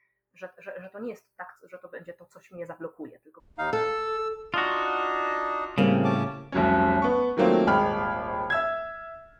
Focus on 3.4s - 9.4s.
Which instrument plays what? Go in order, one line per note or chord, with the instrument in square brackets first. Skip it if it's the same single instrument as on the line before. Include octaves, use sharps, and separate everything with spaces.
[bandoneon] D#2 D#4 F5
[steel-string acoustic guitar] A4 [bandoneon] E6
[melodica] D4 D#4 [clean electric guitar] F4 F#4
[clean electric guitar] A2 C#3 [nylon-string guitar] G3 A#3 C4
[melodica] C#4 A5 D6
[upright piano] F1 C2 F#3 C#4
B3 C#6
D#3 F#3 A3 A#3 C4 F4
D#1 G#1 G#3 G5 B5 F6
E5 E6 G#6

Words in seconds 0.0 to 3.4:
Że, że, że to nie jest tak, że to będzie to, coś mnie zablokuje, tylko